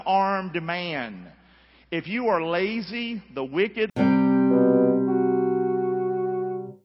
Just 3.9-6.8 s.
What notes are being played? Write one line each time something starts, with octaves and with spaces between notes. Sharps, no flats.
C3 G3 C4
B2
F#4